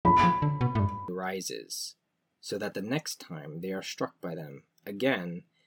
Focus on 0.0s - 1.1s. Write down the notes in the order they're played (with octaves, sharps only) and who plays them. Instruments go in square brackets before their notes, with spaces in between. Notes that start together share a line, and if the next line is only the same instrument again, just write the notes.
[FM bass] F3 [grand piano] B5
[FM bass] F3
D3
B2
A2
G2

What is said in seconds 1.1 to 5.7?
arises, so that the next time they are struck by them, again,